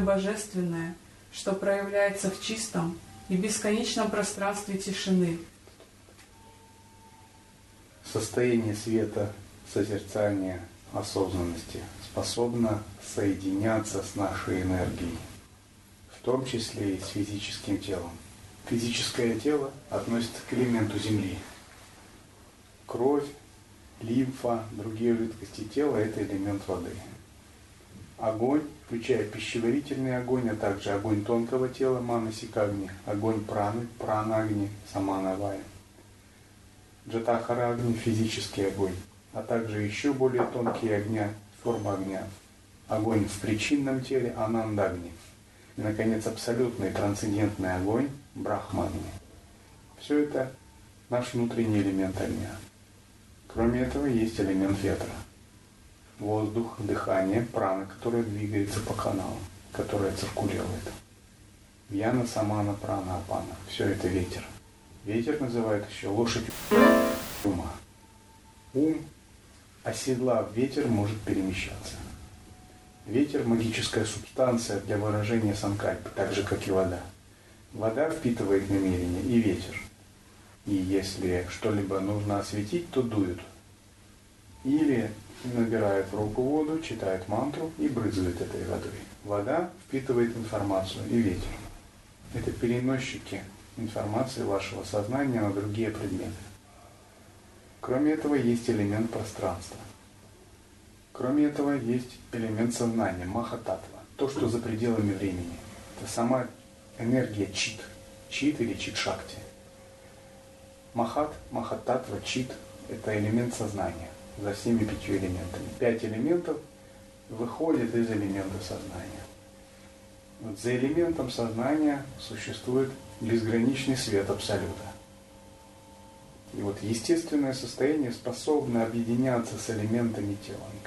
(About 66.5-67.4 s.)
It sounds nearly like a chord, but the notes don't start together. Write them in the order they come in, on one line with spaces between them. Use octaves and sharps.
G#3 A#3 C4 D5 E4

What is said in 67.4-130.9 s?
ума. Ум, оседлав ветер, может перемещаться. Ветер– магическая субстанция для выражения санкальпы, так же, как и вода. Вода впитывает намерение и ветер. И если что-либо нужно осветить, то дует. Или набирает в руку воду, читает мантру и брызгает этой водой. Вода впитывает информацию и ветер. Это переносчики информации вашего сознания на другие предметы. Кроме этого, есть элемент пространства. Кроме этого, есть элемент сознания, махататва, то, что за пределами времени. Это сама энергия чит, чит или чит-шакти. Махат, махататва, чит– это элемент сознания за всеми пятью элементами. Пять элементов выходит из элемента сознания. Вот за элементом сознания существует безграничный свет Абсолюта. И вот естественное состояние способно объединяться с элементами тела. И